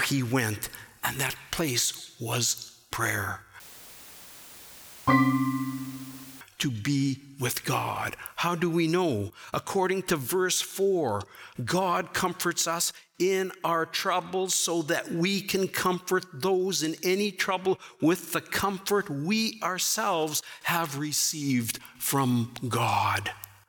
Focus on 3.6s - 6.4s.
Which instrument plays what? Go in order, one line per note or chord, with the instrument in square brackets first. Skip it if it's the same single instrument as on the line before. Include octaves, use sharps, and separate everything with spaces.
[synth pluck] C3 C4 C#4 [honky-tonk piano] C6 D6 B6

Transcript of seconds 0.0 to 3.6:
he went, and that place was prayer.